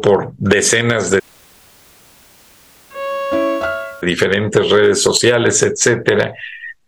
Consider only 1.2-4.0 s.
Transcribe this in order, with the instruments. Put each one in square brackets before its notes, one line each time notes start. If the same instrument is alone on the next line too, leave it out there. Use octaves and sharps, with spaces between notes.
[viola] C#5
[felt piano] C#4 E4
E5 F6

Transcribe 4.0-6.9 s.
diferentes redes sociales, etcétera,